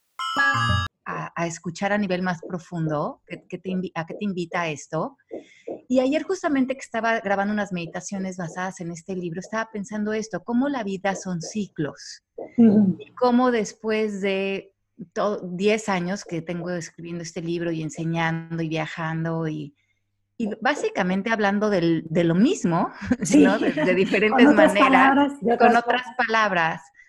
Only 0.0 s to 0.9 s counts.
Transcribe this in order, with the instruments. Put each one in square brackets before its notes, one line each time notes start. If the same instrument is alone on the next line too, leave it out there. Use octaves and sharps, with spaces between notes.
[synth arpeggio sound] C6 [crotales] E6 F6 F#7
[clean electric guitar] C#4 G#5 [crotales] D6
[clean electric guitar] A#2 [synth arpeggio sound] C6 [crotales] D#6 G#6
[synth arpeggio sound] F#2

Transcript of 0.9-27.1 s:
a, escuchar a nivel más profundo, que, te, a qué te invita esto. Y ayer justamente que estaba grabando unas meditaciones basadas en este libro, estaba pensando esto, cómo la vida son ciclos. Y cómo después de 10 años que tengo escribiendo este libro y enseñando y viajando y, básicamente hablando de lo mismo, de, diferentes maneras, con otras palabras,